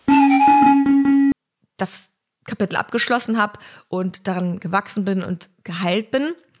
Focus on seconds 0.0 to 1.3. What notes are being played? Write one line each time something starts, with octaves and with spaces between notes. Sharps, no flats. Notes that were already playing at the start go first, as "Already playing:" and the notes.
C#4 A5
G#5
G5
G#5
D4
C4
C#4
C#4
C#4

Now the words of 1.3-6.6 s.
das Kapitel abgeschlossen habe und daran gewachsen bin und geheilt bin.